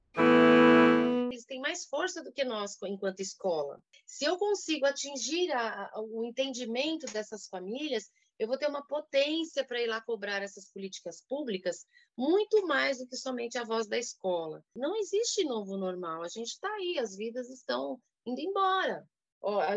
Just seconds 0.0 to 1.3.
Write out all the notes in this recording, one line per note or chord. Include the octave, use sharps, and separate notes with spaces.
A2 E3 B3 E4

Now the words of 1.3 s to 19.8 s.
eles têm mais força do que nós enquanto escola. Se eu consigo atingir a, a, o entendimento dessas famílias, eu vou ter uma potência para ir lá cobrar essas políticas públicas muito mais do que somente a voz da escola. Não existe novo normal, a gente está aí, as vidas estão indo embora. Ó, a